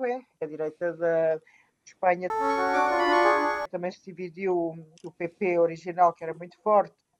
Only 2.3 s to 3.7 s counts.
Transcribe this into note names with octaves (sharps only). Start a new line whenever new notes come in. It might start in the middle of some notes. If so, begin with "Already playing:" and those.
Already playing: A4
C#4
C#6
F#4
D4 D6
F4 C#6
B5
D4 C#6
G#4
D4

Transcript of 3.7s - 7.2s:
também se dividiu. O PP original, que era muito forte,